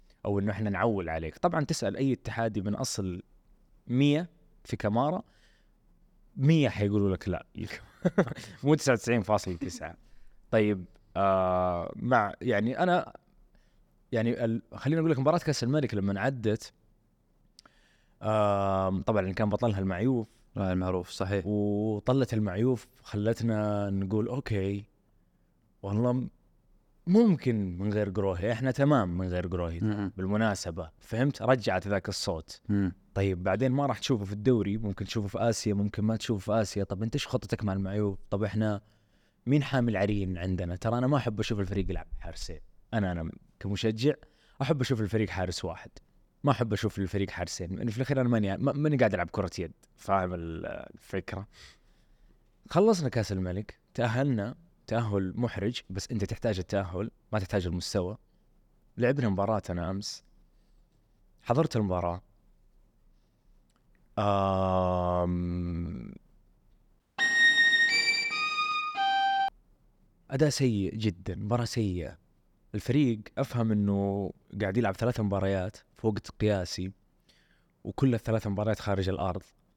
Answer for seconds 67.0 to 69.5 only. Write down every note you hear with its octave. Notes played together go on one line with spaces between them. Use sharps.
A#6
D7
D#6
G5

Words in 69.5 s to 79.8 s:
أداء سيء جدا مباراة سيئة. الفريق أفهم إنه قاعد يلعب ثلاث مباريات في وقت قياسي وكل الثلاث مباريات خارج الأرض.